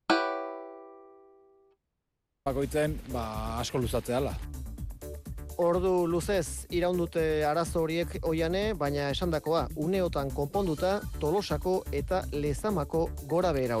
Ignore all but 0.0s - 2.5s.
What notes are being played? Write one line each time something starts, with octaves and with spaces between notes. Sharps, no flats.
E4 G4 B4 C#5 F#5